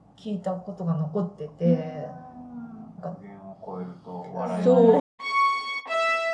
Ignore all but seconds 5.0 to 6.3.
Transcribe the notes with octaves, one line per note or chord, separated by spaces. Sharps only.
C#6
E5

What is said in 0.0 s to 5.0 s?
聞いたことが残ってて。超えると笑いそう。